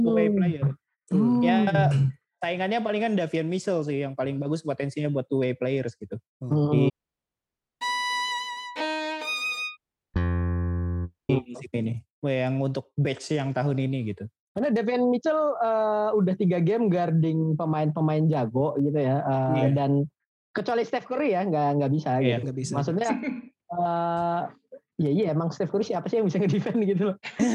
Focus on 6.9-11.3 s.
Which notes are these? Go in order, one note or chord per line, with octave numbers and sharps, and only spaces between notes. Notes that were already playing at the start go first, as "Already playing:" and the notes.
B5
D#4
D#6
F2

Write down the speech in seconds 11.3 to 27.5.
di sini nih. Wah, Yang untuk batch yang tahun ini gitu. Karena Devin Mitchell eh, udah tiga game guarding pemain-pemain jago gitu ya. Eh, Iya. Dan kecuali Steph Curry ya nggak nggak bisa. Iya. Gitu. Nggak bisa. Maksudnya eh ya iya emang Steph Curry siapa sih yang bisa ngedefend gitu loh.